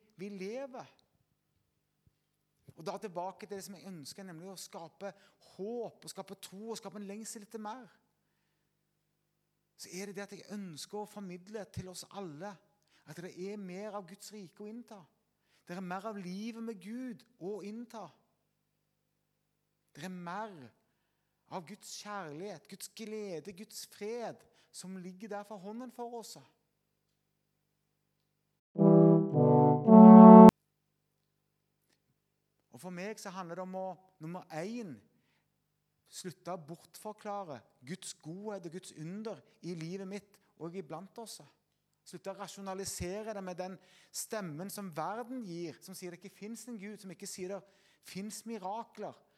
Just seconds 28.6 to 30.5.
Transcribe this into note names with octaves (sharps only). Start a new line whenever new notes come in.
E3 G3
B2 D3
F#3 A3